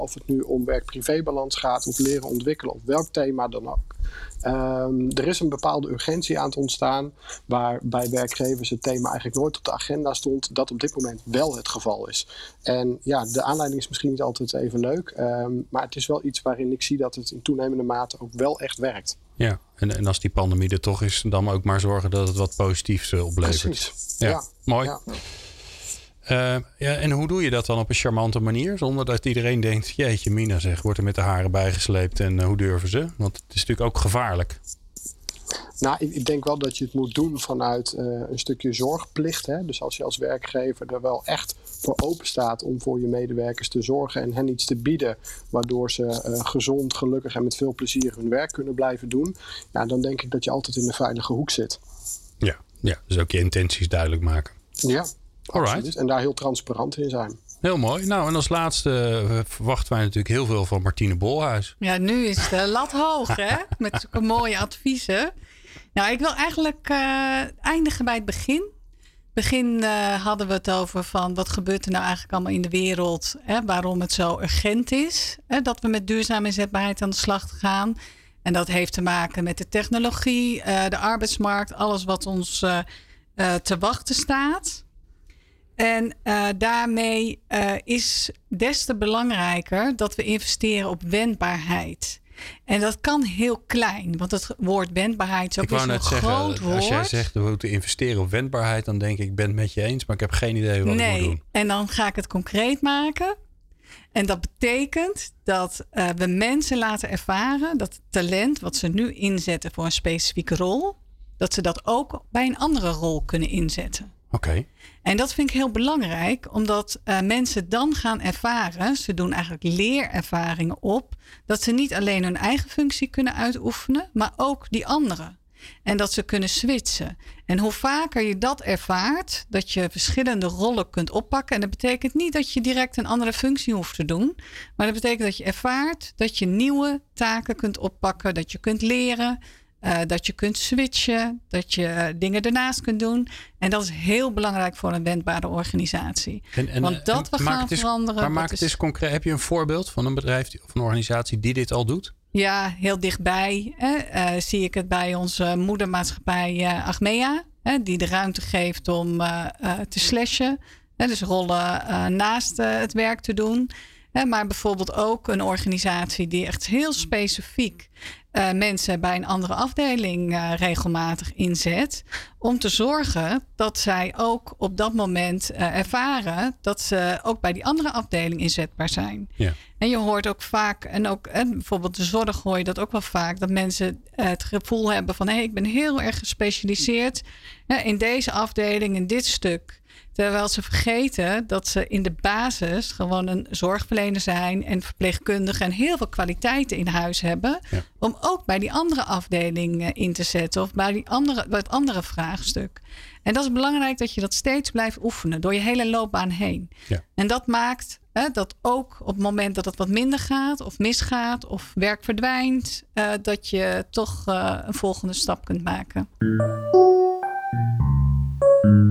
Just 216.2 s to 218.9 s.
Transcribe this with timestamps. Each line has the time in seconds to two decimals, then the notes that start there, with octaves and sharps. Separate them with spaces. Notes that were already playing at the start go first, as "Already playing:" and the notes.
216.21 A2
216.40 D5
216.74 F#4
217.23 G5
217.53 A#2
217.80 C#2
218.42 C#5
218.64 G#2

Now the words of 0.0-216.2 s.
Of het nu om werk-privébalans gaat of leren ontwikkelen of welk thema dan ook. Um, er is een bepaalde urgentie aan het ontstaan. Waar bij werkgevers het thema eigenlijk nooit op de agenda stond. Dat op dit moment wel het geval is. En ja, de aanleiding is misschien niet altijd even leuk. Um, maar het is wel iets waarin ik zie dat het in toenemende mate ook wel echt werkt. Ja, en, en als die pandemie er toch is, dan ook maar zorgen dat het wat positiefs oplevert. Precies. Ja, ja. mooi. Ja. Uh, ja, en hoe doe je dat dan op een charmante manier? Zonder dat iedereen denkt, jeetje Mina zeg, wordt er met de haren bijgesleept en uh, hoe durven ze? Want het is natuurlijk ook gevaarlijk. Nou, ik, ik, denk wel dat je het moet doen vanuit uh, een stukje zorgplicht. Hè? Dus als je als werkgever er wel echt voor open staat om voor je medewerkers te zorgen en hen iets te bieden, waardoor ze uh, gezond, gelukkig en met veel plezier hun werk kunnen blijven doen, ja, dan denk ik dat je altijd in de veilige hoek zit. Ja, ja dus ook je intenties duidelijk maken. Ja, Alright. En daar heel transparant in zijn. Heel mooi. Nou, en als laatste uh, verwachten wij natuurlijk heel veel van Martine Bolhuis. Ja, nu is de lat hoog, hè? Met zulke mooie adviezen. Nou, ik wil eigenlijk uh, eindigen bij het begin. Begin uh, hadden we het over van wat gebeurt er nou eigenlijk allemaal in de wereld. Hè, waarom het zo urgent is hè, dat we met duurzame inzetbaarheid aan de slag gaan. En dat heeft te maken met de technologie, uh, de arbeidsmarkt, alles wat ons te wachten staat. En uh, daarmee uh, is des te belangrijker dat we investeren op wendbaarheid. En dat kan heel klein, want het woord wendbaarheid is ook een groot woord. Als jij zegt we moeten investeren op wendbaarheid, dan denk ik, ik ben het met je eens, maar ik heb geen idee wat nee, ik moet doen. En dan ga ik het concreet maken. En dat betekent dat uh, we mensen laten ervaren dat het talent wat ze nu inzetten voor een specifieke rol, dat ze dat ook bij een andere rol kunnen inzetten. En dat vind ik heel belangrijk, omdat uh, mensen dan gaan ervaren, ze doen eigenlijk leerervaringen op, dat ze niet alleen hun eigen functie kunnen uitoefenen, maar ook die andere. En dat ze kunnen switchen. En hoe vaker je dat ervaart, dat je verschillende rollen kunt oppakken. En dat betekent niet dat je direct een andere functie hoeft te doen. Maar dat betekent dat je ervaart dat je nieuwe taken kunt oppakken, dat je kunt leren, uh, dat je kunt switchen, dat je dingen ernaast kunt doen. En dat is heel belangrijk voor een wendbare organisatie. En, en, Want dat we gaan veranderen. Maar maak het eens concreet. Heb je een voorbeeld van een bedrijf of een organisatie die dit al doet? Ja, heel dichtbij uh, zie ik het bij onze moedermaatschappij uh, Achmea. die de ruimte geeft om te slashen. dus rollen naast het werk te doen. Maar bijvoorbeeld ook een organisatie die echt heel specifiek uh, mensen bij een andere afdeling uh, regelmatig inzet. Om te zorgen dat zij ook op dat moment uh, ervaren dat ze ook bij die andere afdeling inzetbaar zijn. Ja. En je hoort ook vaak, en ook en bijvoorbeeld de zorg hoor je dat ook wel vaak, dat mensen het gevoel hebben van hé, hey, ik ben heel erg gespecialiseerd in deze afdeling, in dit stuk. Terwijl ze vergeten dat ze in de basis gewoon een zorgverlener zijn en verpleegkundige en heel veel kwaliteiten in huis hebben. Om ook bij die andere afdeling eh, in te zetten of bij, die andere, bij het andere vraagstuk. En dat is belangrijk dat je dat steeds blijft oefenen door je hele loopbaan heen. Ja. En dat maakt hè, dat ook op het moment dat het wat minder gaat of misgaat of werk verdwijnt, uh, dat je toch uh, een volgende stap kunt maken.